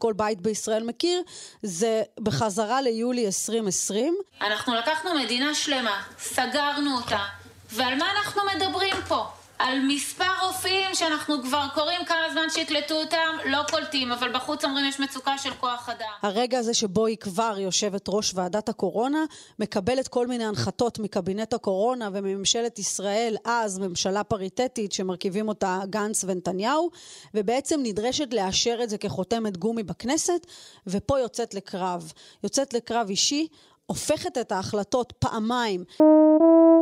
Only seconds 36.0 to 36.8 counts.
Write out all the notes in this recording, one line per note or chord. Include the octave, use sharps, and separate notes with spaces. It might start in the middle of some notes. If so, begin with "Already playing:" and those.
Already playing: D#4
E4